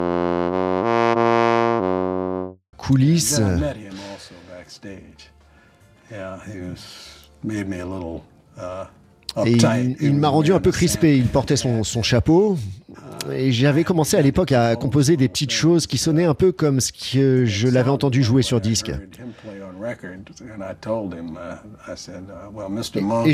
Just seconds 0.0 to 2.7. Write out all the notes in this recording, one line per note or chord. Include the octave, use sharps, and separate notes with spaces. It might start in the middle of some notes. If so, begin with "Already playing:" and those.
Already playing: F2
F#2
A#2
A#2
F#2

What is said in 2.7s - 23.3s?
coulisses. Uh, Et il, il m'a rendu un peu crispé. Il portait son, son chapeau. Et j'avais commencé à l'époque à composer des petites choses qui sonnaient un peu comme ce que je l'avais entendu jouer sur disque. Et, et